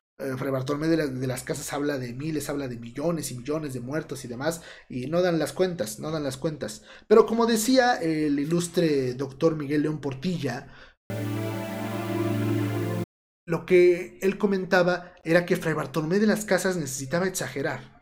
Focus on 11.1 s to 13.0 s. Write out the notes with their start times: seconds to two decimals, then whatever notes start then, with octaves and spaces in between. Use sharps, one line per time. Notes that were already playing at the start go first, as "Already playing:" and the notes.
Already playing: A2 G3 D4
11.31 E4
11.75 F4
12.64 A2 F3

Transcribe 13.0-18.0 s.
lo que él comentaba era que Fray Bartolomé de las Casas necesitaba exagerar.